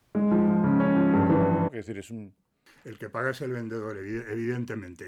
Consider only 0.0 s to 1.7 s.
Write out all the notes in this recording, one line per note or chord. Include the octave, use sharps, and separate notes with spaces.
G#3
F3
F3
C#3
C#4
F3
G2
E3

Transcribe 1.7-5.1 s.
Quiero decir, es un el que paga es el vendedor, evidentemente.